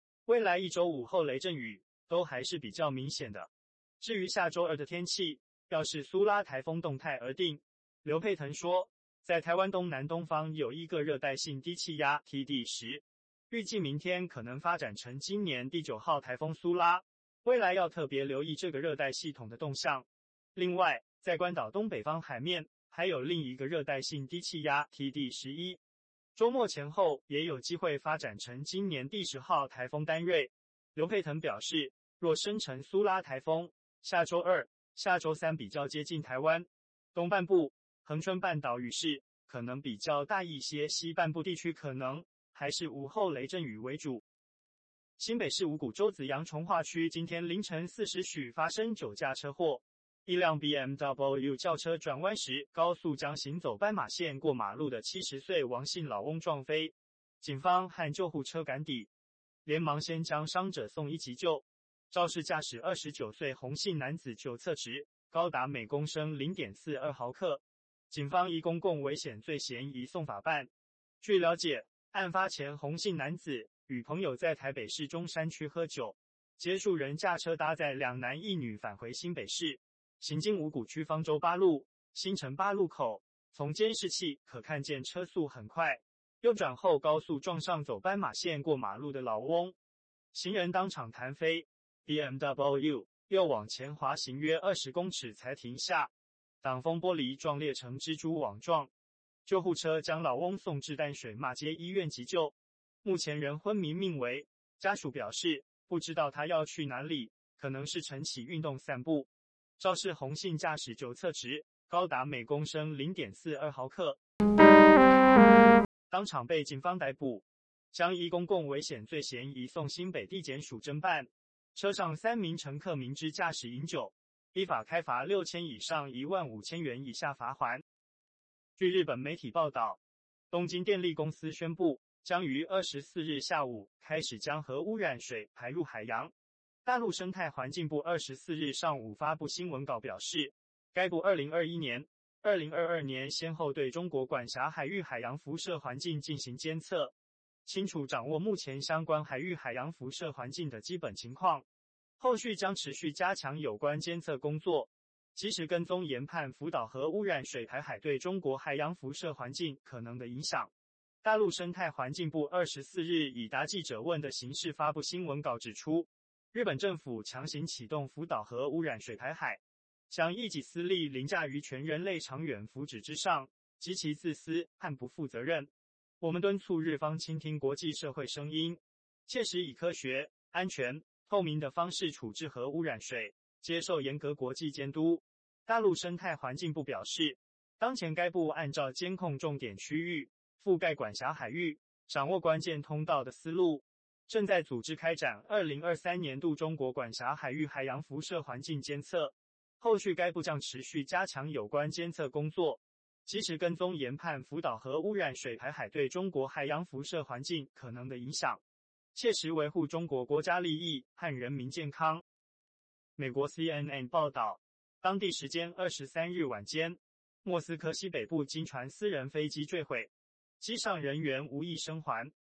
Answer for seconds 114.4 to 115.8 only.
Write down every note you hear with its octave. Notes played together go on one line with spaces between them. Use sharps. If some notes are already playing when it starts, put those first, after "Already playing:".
Already playing: G#3
G3 D#4
C4
G#3 A#3